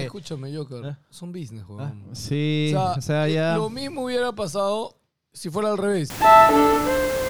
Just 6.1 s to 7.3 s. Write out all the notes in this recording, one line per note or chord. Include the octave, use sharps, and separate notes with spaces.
E5 A5
D4 A4
C5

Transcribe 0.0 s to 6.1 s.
escúchame, Joker. ¿Eh? Son business, weón. Sí, o sea, eh, ya. Lo mismo hubiera pasado si fuera al revés.